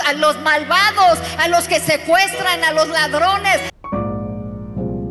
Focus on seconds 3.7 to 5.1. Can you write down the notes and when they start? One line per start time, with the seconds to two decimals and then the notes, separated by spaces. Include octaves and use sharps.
3.84 C#6
3.92 A#1 G#2 F3 A#3 D5 D6
4.76 C2 A#2 F3 G#3 C4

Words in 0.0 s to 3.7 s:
a los malvados, a los que secuestran, a los ladrones.